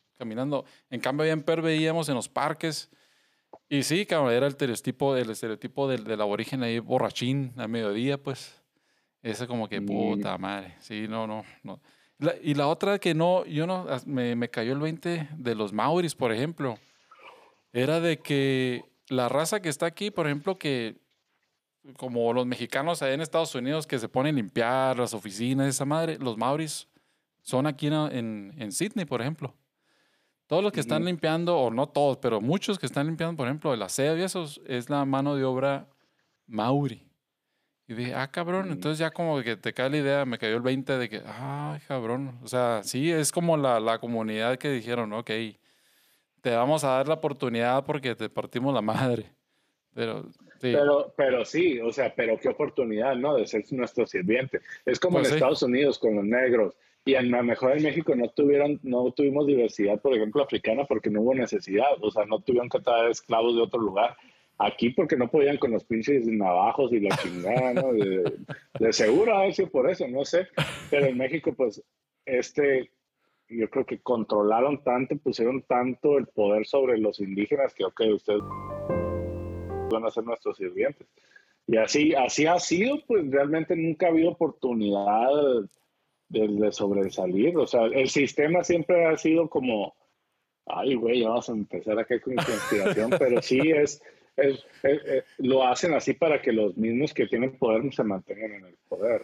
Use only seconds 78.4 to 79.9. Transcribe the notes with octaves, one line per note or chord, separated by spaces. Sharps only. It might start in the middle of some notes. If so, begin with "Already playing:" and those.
Already playing: G1 D6
C6
D5
F1 F2 F3 C5
G4